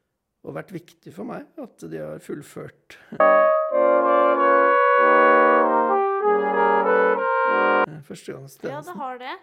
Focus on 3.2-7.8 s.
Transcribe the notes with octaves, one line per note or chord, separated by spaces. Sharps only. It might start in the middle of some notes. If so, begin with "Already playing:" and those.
Already playing: G3 B3 D4 G4 C#5 D#5
A#3 C#4 F4 C5 D5
C5 D5
B4 C#5
A#3 D#4 G4
A#4 C5
G4
G3 A#3 C#4 G#4
G#4 A#4
A4 B4
A#4 C5
G#3 B3 D4 F#4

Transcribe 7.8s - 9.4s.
førstegangstjenesten. Ja, det har det.